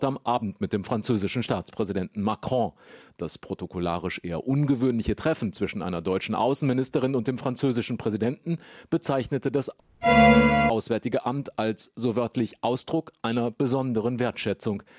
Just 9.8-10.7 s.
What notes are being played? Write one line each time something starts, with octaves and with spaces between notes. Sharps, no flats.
D2 A#3 B4 C#5 F5